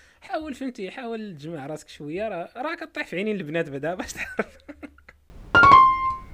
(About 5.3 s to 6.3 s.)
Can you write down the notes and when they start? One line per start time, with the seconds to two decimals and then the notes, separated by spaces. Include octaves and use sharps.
5.55 F6
5.63 C#6
5.71 C6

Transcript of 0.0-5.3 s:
حاول فهمتي حاول تجمع راسك شوية راه راه كطيح في عينين البنات بعدا باش تعرف.